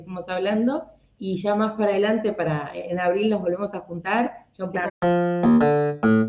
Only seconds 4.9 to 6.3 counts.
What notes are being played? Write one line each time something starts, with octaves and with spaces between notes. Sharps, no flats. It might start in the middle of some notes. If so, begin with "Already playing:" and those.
F3
D#2
D3
A2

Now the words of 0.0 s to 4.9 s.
fuimos hablando. Y ya más para adelante, para en abril nos volvemos a juntar, ya un poco